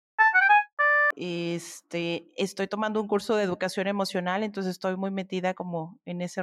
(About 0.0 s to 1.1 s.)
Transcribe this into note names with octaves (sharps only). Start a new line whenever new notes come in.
A5
F#5
G5
G#5
D5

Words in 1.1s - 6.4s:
Este, estoy tomando un curso de educación emocional, entonces estoy muy metida como en ese